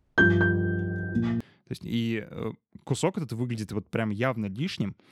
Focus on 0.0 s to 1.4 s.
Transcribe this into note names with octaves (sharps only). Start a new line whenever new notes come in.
G2 F3 G6
G6
A#2 F3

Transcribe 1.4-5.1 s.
То есть, и э, кусок этот выглядит вот прям явно лишним.